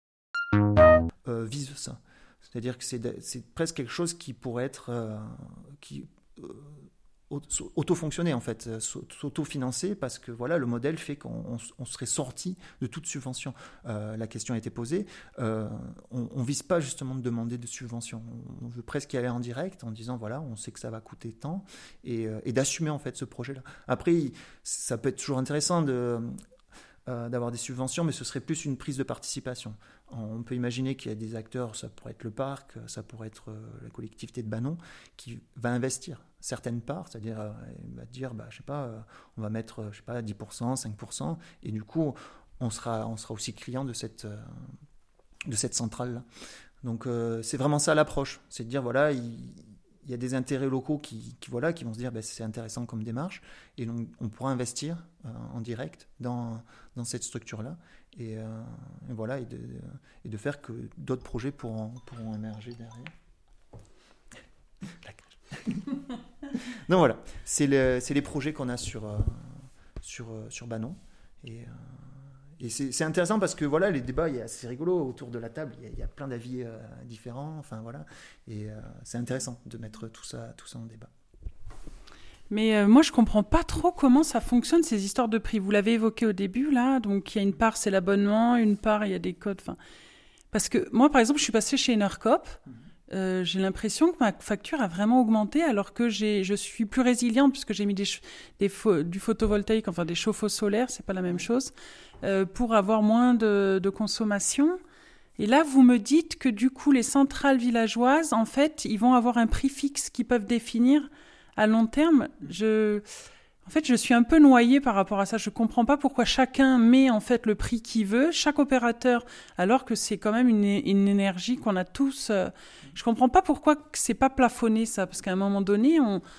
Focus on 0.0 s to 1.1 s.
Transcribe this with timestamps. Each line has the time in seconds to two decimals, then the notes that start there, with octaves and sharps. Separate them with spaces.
0.35 F6
0.53 G#2
0.77 E2 D#5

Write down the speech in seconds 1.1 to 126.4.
euh, vise ça, c'est-à-dire que c'est presque quelque chose qui pourrait être, auto-fonctionner en fait, euh, s'auto-financer parce que voilà le modèle fait qu'on serait sorti de toute subvention. Euh, la question a été posée. Euh, on, ne vise pas justement de demander de subvention. On veut presque y aller en direct en disant voilà on sait que ça va coûter tant et, d'assumer en fait ce projet-là. Après ça peut être toujours intéressant de d'avoir des subventions, mais ce serait plus une prise de participation. On peut imaginer qu'il y a des acteurs, ça pourrait être le parc, ça pourrait être la collectivité de Banon, qui va investir certaines parts, c'est-à-dire euh, dire, bah, je sais pas, on va mettre, je sais pas, 10%, 5%, et du coup, on sera, on sera aussi client de cette, cette centrale-là. Donc c'est vraiment ça l'approche, c'est de dire, voilà, il, y a des intérêts locaux qui, voilà, qui vont se dire ben, c'est intéressant comme démarche et donc on pourra investir euh, en direct dans, dans cette structure-là et, euh, voilà et de, et de, faire que d'autres projets pourront, pourront émerger derrière. non voilà, c'est le, les projets qu'on a sur, euh, sur, sur Banon et et c'est intéressant parce que voilà, les débats, c'est rigolo autour de la table, il y a, plein d'avis euh, différents, enfin voilà, et euh, c'est intéressant de mettre tout ça, tout ça en débat. Mais euh, moi, je comprends pas trop comment ça fonctionne ces histoires de prix. Vous l'avez évoqué au début là, donc il y a une part c'est l'abonnement, une part il y a des codes. Enfin, parce que moi, par exemple, je suis passée chez Enercop. Mhm. Euh, j'ai l'impression que ma facture a vraiment augmenté alors que j'ai, je suis plus résiliente puisque j'ai mis des, des du photovoltaïque, enfin des chauffe-eau solaires, c'est pas la même chose, euh, pour avoir moins de, de, consommation. Et là, vous me dites que du coup, les centrales villageoises, en fait, ils vont avoir un prix fixe qu'ils peuvent définir à long terme. Je, en fait, je suis un peu noyée par rapport à ça. Je comprends pas pourquoi chacun met en fait le prix qu'il veut, chaque opérateur, alors que c'est quand même une, énergie qu'on a tous. Euh, je comprends pas pourquoi c'est pas plafonné ça, parce qu'à un moment donné, on,